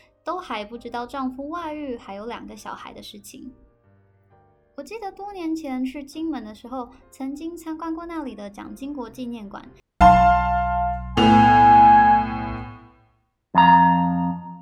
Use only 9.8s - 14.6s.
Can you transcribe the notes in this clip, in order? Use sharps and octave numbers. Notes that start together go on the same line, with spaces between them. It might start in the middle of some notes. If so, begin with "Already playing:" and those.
B1 F5 A5 C6
A2 B3 G#5 F7
F2 A#5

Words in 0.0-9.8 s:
都还不知道丈夫外遇还有两个小孩的事情。我记得多年前去金门的时候，曾经参观过那里的蒋经国纪念馆。